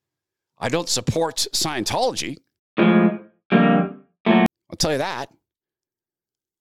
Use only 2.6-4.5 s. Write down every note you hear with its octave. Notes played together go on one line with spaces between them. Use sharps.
A2 F3 G#3
F2 D3 G3 A#3
A#2 F#3 A3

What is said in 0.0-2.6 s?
I don't support Scientology.